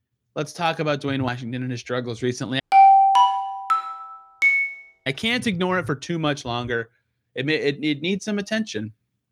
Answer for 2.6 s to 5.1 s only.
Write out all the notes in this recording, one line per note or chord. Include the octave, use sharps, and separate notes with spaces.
G5
B5
E6
C#7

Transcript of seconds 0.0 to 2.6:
Let's talk about Duane Washington and his struggles recently.